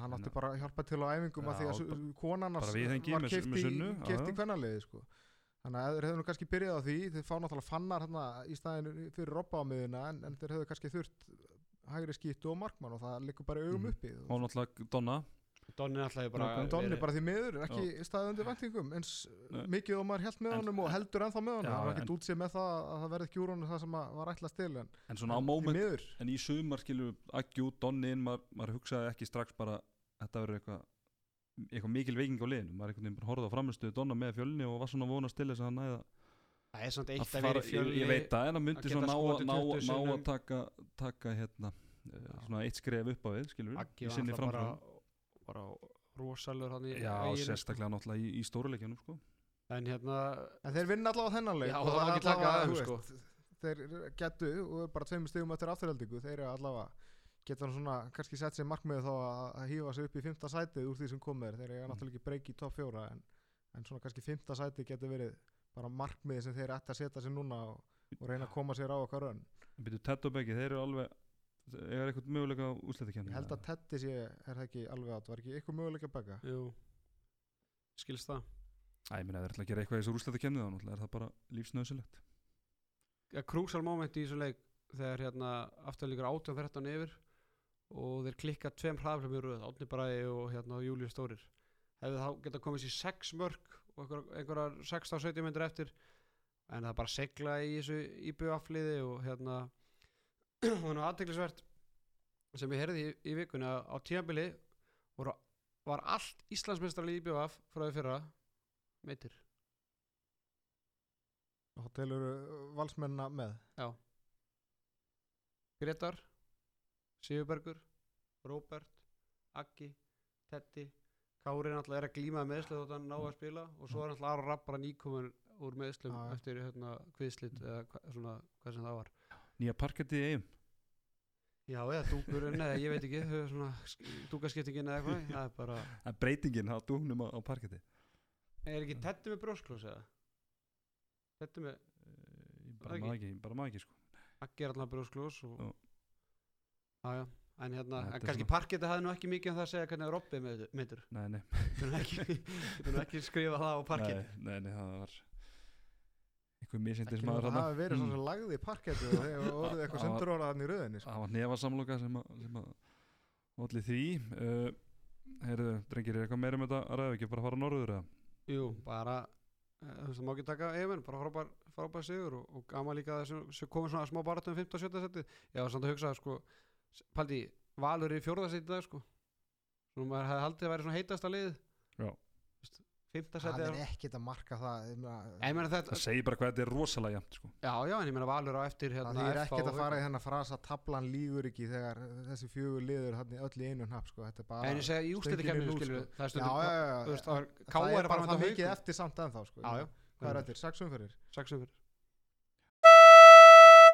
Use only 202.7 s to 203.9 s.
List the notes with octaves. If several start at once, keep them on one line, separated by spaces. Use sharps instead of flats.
E5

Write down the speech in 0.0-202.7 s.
hann átti bara að hjálpa til á æfingum að því að konan hans bara viðhengi var með í, kvennaliði sko. þannig að þeir hefðu nú kannski byrjað á því þeir fá náttúrulega fannar hérna í staðinu fyrir robba á miðuna en, en þeir hefðu kannski þurft hægri skýttu og markmann og það liggur bara í augum Mhm. uppi og náttúrulega Donna Donni alltaf bara Nákvæmlega. Donni verið- bara því miður, ekki staðið undir væntingum eins Nei. mikið og maður held með En- honum og heldur ennþá með honum Já, hann var en- ekkert útsið með það að það verði ekki úr honum það sem að var ætlast til en en svona á miður en í sumar skilur Aggjú, Donni inn maður, maður hugsaði ekki strax bara þetta verður eitthvað eitthvað mikil veiking á liðinu maður einhvern veginn bara horfði á framistuðu Donna með fjölni og var svona að vonast til þess að hann næða það er samt að eitt að fara, vera í ég, fjölni ég veit það en að að myndi geta svona ná, að- skotið ná, 20 ná að sinnum. taka, taka hérna uh, svona eitt skref upp á við skilur Aggi í sinni framfram bara rosalur hann í já, sérstaklega náttúrulega í, í stóruleikjanum sko. en hérna en þeir vinna allavega þennan leik Já, og það er ekki taka allavega, sko. þeir getu og er bara tveimur stegum eftir afturheldingu þeir eru allavega geta svona kannski sett sér markmið þá að, að hýfa sig upp í fymta sætið úr því sem komið er þeir eru náttúrulega ekki breyki í topp fjóra en, en svona kannski fymta sætið getur verið bara markmið sem þeir ætti að setja sér núna og, og reyna að koma sér á okkar raun en byrju Ted og Beggi, þeir eru alveg er eitthvað möguleika á úsleitakjarni ég held að Teddy sé, er það ekki alveg átt var ekki eitthvað möguleika baka jú, skilst það. Æ, ég meina, þeir ætla að gera eitthvað í þessu úsleitakjarni þá er það bara lífsnöðsilegt krúsal moment í þessu leik þegar hérna afturlíkur 18-13 yfir og þeir klikka tveim hraðflum í röð Átni Bræði og hérna Július Stórir hefði þá geta komið sér 6 mörg og einhver, einhverjar 16-17 myndir eftir. En það bara segla í þessu íbjöafliði og hérna og hann var aðteglisvert sem ég heyrði í, í vikunni að á tímabili voru, var allt Íslandsmestrali íbjöaf frá því fyrra meitir og þá telur valsmennina með? Já. Gretar Sigurbergur Róbert Aggi Tetti Kári náttúrulega er að glíma með meðslu þótt hann ná að spila og svo er náttúrulega Aron Rapp bara nýkomin úr meðslum Já. eftir hérna kviðslit eða svona hvað sem það var nýja parkettið í eigum Já eða dúkurinn eða ég veit ekki dúkaskiptingin eða eitthvað það er bara en breytingin á dúgnum á, á parketti Er ekki Tetti með brjósklós eða? Tetti með ég Það bara maður ekki, bara maður ekki sko. Aggi er alltaf brjósklós og Já. En hérna, en er kannski svona- parketi hafði nú ekki mikið um það að segja hvernig Robbi meitur nei, nei, Getur nú ekki, skrifa það á parketi nei, nei, það var einhver misindis ekki maður það þarna. hafi verið Mm. svo sem lagði í parketu og þegar orðið eitthvað Það var- sendur orðað hann í röðinni sko. það var nefasamloka sem að, sem að allir því uh, heyrðu, drengir, er eitthvað meira um þetta að ræða ekki bara að fara norður eða? Jú, bara eh, þú veist, það má ekki taka eiginmenn, bara frábær, frábær sigur og, og gama líka þessum sem komið svona smá baratum 15-17 setið ég var samt að hugsa sko, s- paldi, Valur er í fjórðasetið dag sko svona maður hefði haldið að vera svona heitasta lið Já. fymta það er ekkit að marka það ég meina, ég meina þetta, það segir bara hvað þetta er rosalega jæmt sko. já já en ég meina Valur á eftir það hérna, þýr FH ekkit að fara í þennan frasa tablan lígur ekki þegar þessi fjögur liður öll í einu hnapp sko. þetta er bara en ég segja í í kemur nú, skilur sko. það er já, stundum já, já, þú veist, já. það það er er bara það að mikið eftir samt ennþá sko. já já, hvað er eftir, sex umferðir sex umfyrir